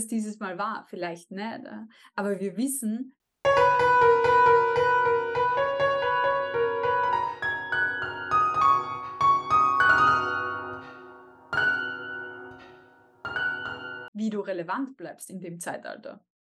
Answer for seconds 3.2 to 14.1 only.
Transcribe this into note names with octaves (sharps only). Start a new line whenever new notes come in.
C#5
B4
B4
A#4
B4
A#4
B4
A#4
B4
C#5
C#5
B4
C#5
A#4
B4
B5
A#5
G#6
F#6
F6
D#6
D#6
C#6
C#6
D#6
F#6
F6
D#6
F6
F6
F#6
F6
F#6
F6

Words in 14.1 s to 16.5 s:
wie du relevant bleibst in dem Zeitalter.